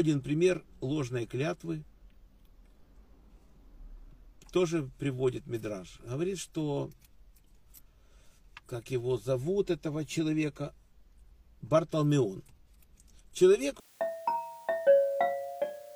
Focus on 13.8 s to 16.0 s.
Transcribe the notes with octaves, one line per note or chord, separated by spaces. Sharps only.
E5
A#5
E5
C#5
F5
D5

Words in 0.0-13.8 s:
один пример ложной клятвы тоже приводит Мидраж. Говорит, что как его зовут, этого человека, Барталмеон. Человек